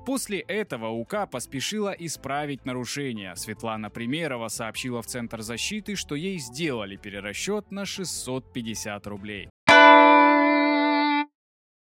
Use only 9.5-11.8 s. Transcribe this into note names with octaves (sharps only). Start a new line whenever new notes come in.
D4 E4 B4